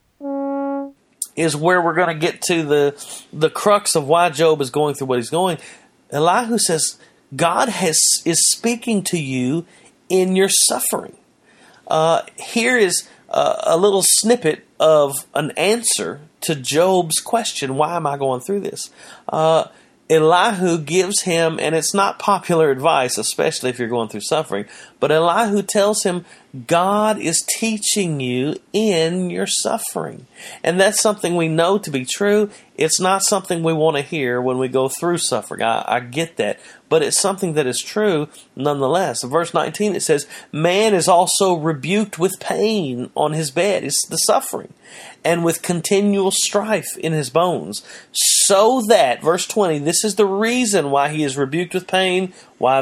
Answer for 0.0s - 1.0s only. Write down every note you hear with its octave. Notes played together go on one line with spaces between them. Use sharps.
C#4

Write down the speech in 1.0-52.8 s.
is where we're going to get to the the crux of why Job is going through what he's going. Elihu says God has is speaking to you in your suffering. Uh, here is a little snippet of an answer to Job's question, why am I going through this? Uh, Elihu gives him, and it's not popular advice, especially if you're going through suffering, but Elihu tells him, God is teaching you in your suffering. And that's something we know to be true. It's not something we want to hear when we go through suffering. I, I get that. But it's something that is true nonetheless. Verse 19, it says, Man is also rebuked with pain on his bed. It's the suffering. And with continual strife in his bones. So that, verse 20, this is the reason why he is rebuked with pain, why